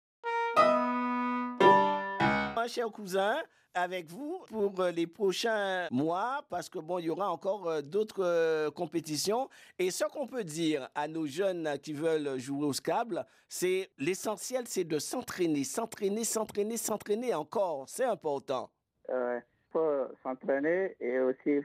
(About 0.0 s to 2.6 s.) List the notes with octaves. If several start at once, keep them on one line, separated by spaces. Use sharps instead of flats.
A#4
B3 D#5 E5
G3 D4
C#2 F#5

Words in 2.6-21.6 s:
hein, cher cousin, avec vous pour euh, les prochains mois, parce que bon, il y aura encore euh, d'autres euh, compétitions. Et ce qu'on peut dire à nos jeunes qui veulent jouer au Scrabble, c'est l'essentiel, c'est de s'entraîner, s'entraîner, s'entraîner, s'entraîner encore. C'est important. Faut s'entraîner et aussi il